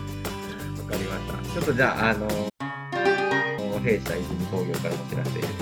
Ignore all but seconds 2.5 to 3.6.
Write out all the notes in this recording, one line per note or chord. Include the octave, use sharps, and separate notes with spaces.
C#3
G3 F4
G4
G#4
C#3 A#4